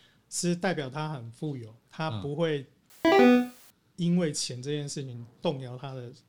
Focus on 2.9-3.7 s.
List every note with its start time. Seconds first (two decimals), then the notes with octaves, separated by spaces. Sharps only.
3.05 E4
3.12 G4
3.19 B3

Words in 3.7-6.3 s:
因为钱这件事情动摇他的